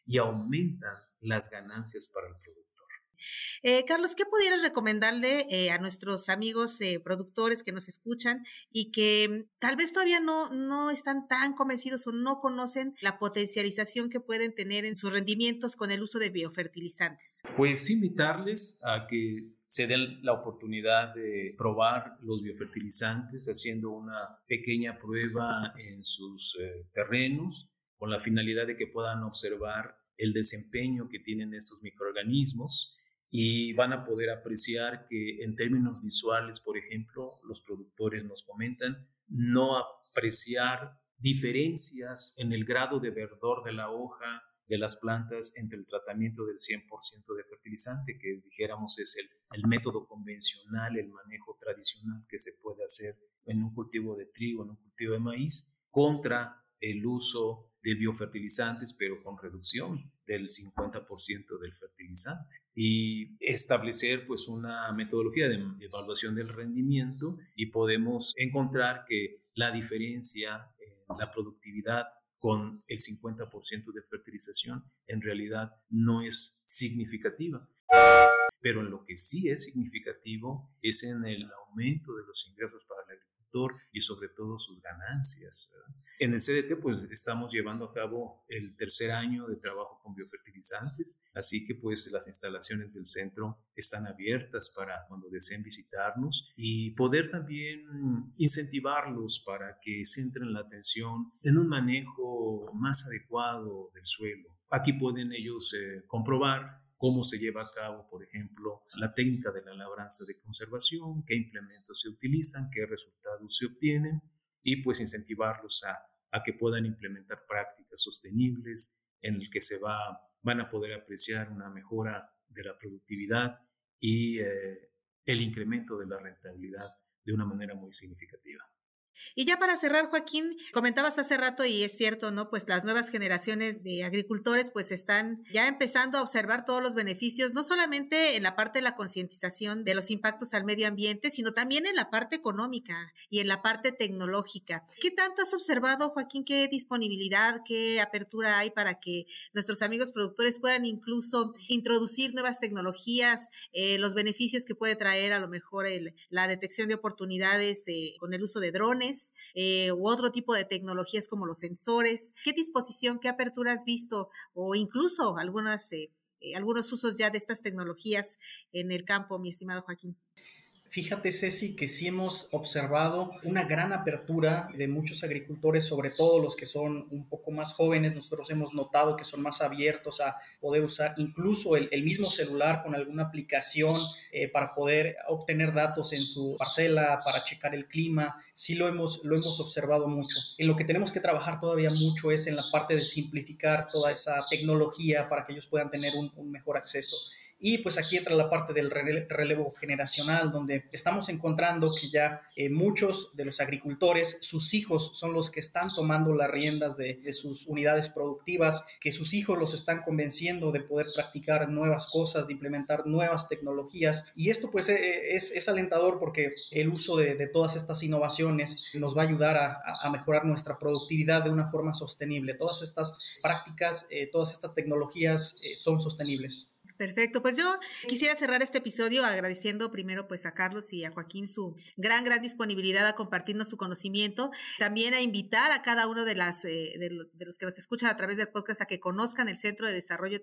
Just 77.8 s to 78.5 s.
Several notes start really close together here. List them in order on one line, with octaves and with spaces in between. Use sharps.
F#5 A#4 D5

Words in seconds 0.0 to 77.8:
y aumentan las ganancias para el productor. Eh, Carlos, ¿qué pudieras recomendarle eh, a nuestros amigos eh, productores que nos escuchan y que mm, tal vez todavía no, no están tan convencidos o no conocen la potencialización que pueden tener en sus rendimientos con el uso de biofertilizantes? Pues invitarles a que se den la oportunidad de probar los biofertilizantes haciendo una pequeña prueba en sus terrenos con la finalidad de que puedan observar el desempeño que tienen estos microorganismos y van a poder apreciar que en términos visuales, por ejemplo, los productores nos comentan no apreciar diferencias en el grado de verdor de la hoja de las plantas entre el tratamiento del 100% de fertilizante, que dijéramos es el, el método convencional, el manejo tradicional que se puede hacer en un cultivo de trigo, en un cultivo de maíz, contra el uso de biofertilizantes, pero con reducción del 50% del fertilizante. Y establecer pues una metodología de, evaluación del rendimiento y podemos encontrar que la diferencia en la productividad con el 50% de fertilización en realidad no es significativa.